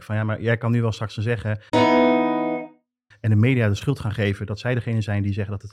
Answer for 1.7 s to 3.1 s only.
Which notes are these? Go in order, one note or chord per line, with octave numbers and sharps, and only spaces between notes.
E3 B3 D#4